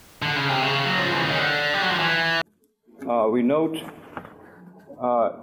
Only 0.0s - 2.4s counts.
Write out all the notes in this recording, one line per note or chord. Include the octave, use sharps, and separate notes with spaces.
D3
C#3
C3
C#3
F#3
F3
E3
D#3
D3
G3
F#3
F3
E3